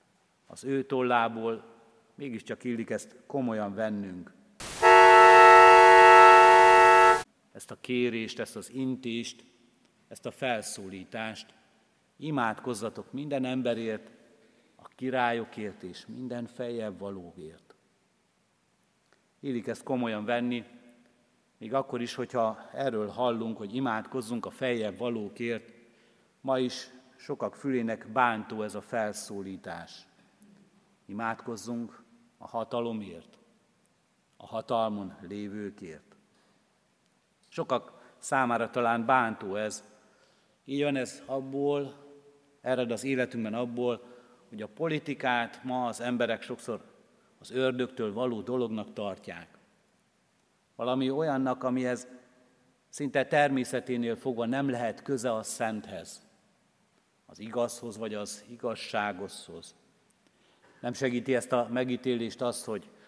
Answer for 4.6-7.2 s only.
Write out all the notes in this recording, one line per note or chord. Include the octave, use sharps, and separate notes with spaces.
F#4 A4 A#4 E5 G#5 A#5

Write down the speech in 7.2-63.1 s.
ezt a kérést, ezt az intést, ezt a felszólítást. Imádkozzatok minden emberért, a királyokért és minden fejjel valóért. Illik ezt komolyan venni, még akkor is, hogyha erről hallunk, hogy imádkozzunk a fejjel valókért, ma is sokak fülének bántó ez a felszólítás. Imádkozzunk a hatalomért, a hatalmon lévőkért. Sokak számára talán bántó ez. Így van ez abból, ered az életünkben abból, hogy a politikát ma az emberek sokszor az ördögtől való dolognak tartják. Valami olyannak, amihez szinte természeténél fogva nem lehet köze a szenthez, az igazhoz vagy az igazságoshoz. Nem segíti ezt a megítélést az, hogy